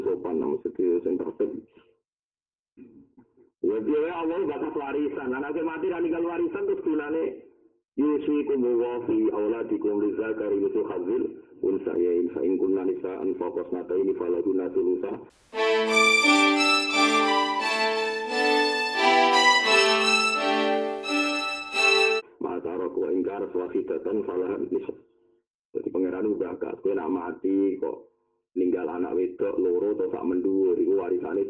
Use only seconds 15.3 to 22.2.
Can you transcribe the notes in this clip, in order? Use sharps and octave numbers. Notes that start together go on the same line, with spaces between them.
A3 E4 A4
D6
D4 G4
E6
A3 D4 G4 D6
B5
A3 E4 A4 A5
A5
B3 D4 A4 A5
B3 E4 G4
B5
A3 G4 E6
E6
A3 D4 G4
D4 G4 E6
A3 G4 E6